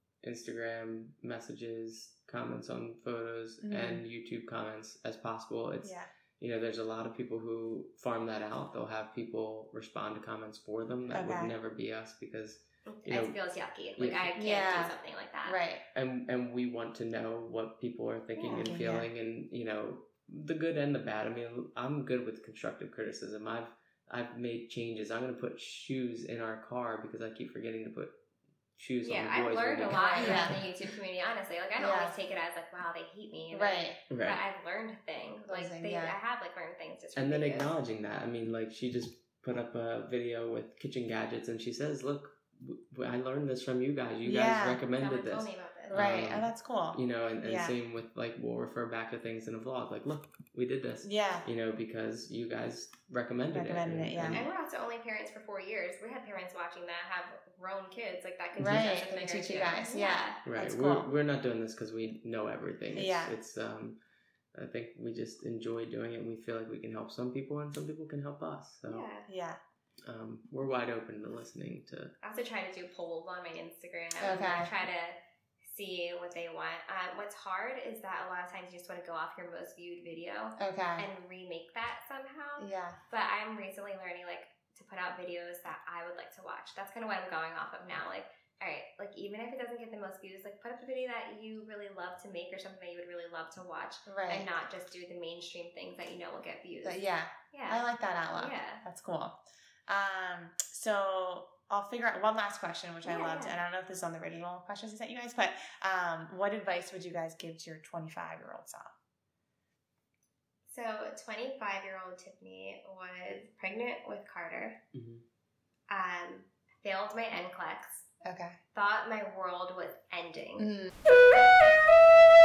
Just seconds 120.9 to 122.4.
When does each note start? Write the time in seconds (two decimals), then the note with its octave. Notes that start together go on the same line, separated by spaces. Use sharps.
121.05 D#5
121.09 B4
121.33 F#5
121.61 D#5
121.88 E5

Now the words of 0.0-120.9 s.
Instagram messages, comments on photos, Mhm. and YouTube comments as possible. It's Yeah. you know, there's a lot of people who farm that out. They'll have people respond to comments for them. That Okay. would never be us because You it feels yucky. Like Yeah. I can't Yeah. do something like that. Right. and and we want to know what people are thinking Yeah. and Yeah. feeling and you know the good and the bad i mean i'm good with constructive criticism i've i've made changes i'm going to put shoes in our car because i keep forgetting to put shoes Yeah, I've learned a come. lot Yeah. in the YouTube community. Honestly, like I don't Yeah. always take it as like, wow, they hate me. Like, Right. But right I've learned things. Those Like they, yeah. I have like learned things just. and then videos. acknowledging that i mean like she just put up a video with kitchen gadgets and she says look w- w- i learned this from you guys you Yeah. guys recommended this told me about this. Right. Um, oh, that's cool. you know and, and Yeah. same with like we'll refer back to things in a vlog like look we did this Yeah. you know because you guys recommended, Recommended it, it, yeah. and- And we're not the only parents for four years. We had parents watching that have grown kids like that can Right, teach us a thing teach you two. guys, yeah. Right. That's we're, we're not doing this because we know everything. It's, Yeah. It's um, I think we just enjoy doing it. and We feel like we can help some people, and some people can help us. So Yeah. Yeah. Um, we're wide open to listening to. I also try to do polls on my Instagram. Okay. I try to see what they want. Um, what's hard is that a lot of times you just want to go off your most viewed video Okay. and remake that somehow. yeah. But I'm recently learning like to put out videos that I would like to watch. That's kind of what I'm going off of now. Like, all right, like even if it doesn't get the most views, like put up a video that you really love to make or something that you would really love to watch, Right. and not just do the mainstream things that you know will get views. But yeah. Yeah, I like that outlook. yeah. That's cool. Um, so I'll figure out one last question, which I Yeah, loved, and I don't know if this is on the original questions I sent you guys, but um, what advice would you guys give to your 25 year old self? So, 25 year old Tiffani was pregnant with Carter. Mhm. Um, failed my NCLEX. Okay. Thought my world was ending. Mm.